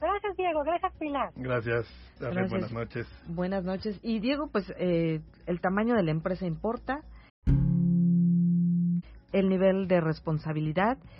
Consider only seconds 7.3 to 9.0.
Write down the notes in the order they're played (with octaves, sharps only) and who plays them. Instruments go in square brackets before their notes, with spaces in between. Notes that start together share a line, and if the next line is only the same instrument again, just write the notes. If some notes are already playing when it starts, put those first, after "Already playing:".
[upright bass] C#3 F3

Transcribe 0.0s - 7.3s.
Gracias, Diego. Gracias, Pilar. Gracias. Arlet, buenas noches. Buenas noches. Y Diego, pues eh, el tamaño de la empresa importa,